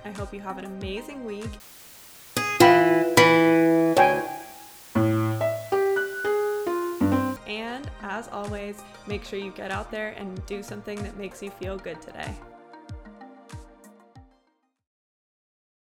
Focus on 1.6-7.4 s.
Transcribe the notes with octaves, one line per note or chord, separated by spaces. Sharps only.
G#4
E3 F4 G5 B5
E3 B5
D2 C#5 G5 G#5
A2
E5
G4
F#6
G#4
F4
G2
C4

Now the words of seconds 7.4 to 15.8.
And as always, make sure you get out there and do something that makes you feel good today.